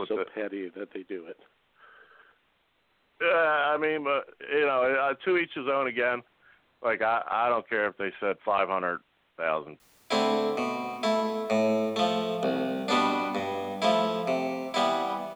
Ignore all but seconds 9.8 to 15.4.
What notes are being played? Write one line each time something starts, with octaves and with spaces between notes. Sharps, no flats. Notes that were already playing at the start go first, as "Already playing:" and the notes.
D3 A3 C4 E4
B2
A3 E4
A2
F3 A3
C2
B2 G3 B3 D4
G2
F3 A3 E4
C3
E3 G3 B3 E4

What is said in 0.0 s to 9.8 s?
so the- petty that they do it. Yeah, I mean, but you know, to each his own. Again, like I, I don't care if they said five hundred thousand